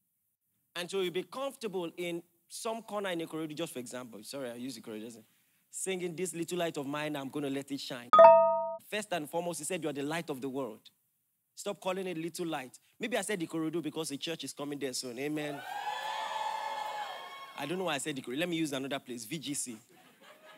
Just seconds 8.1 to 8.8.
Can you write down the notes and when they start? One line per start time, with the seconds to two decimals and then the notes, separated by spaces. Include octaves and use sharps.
8.13 D#6
8.19 E5
8.24 A#5